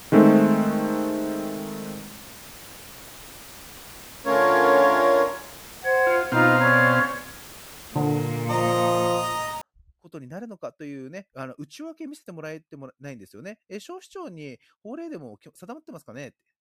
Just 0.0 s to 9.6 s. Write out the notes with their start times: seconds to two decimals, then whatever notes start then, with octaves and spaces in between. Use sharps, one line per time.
0.12 D#3 G#3 A3 C4
4.26 D3 A3 C#4 F4 A#4 C#5
5.83 C5 F#5 G#6
6.07 F4
6.32 B2 C4 D#4 F4 F5 A#5
6.60 C#4 C#5 D5
7.96 A#2 D3
8.50 F3 D#5 A#5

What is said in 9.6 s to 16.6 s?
ことになるのかというね、あの、内訳見せてもらえてもらないんですよね。えー、消費庁に法令でも定まってますかね？って。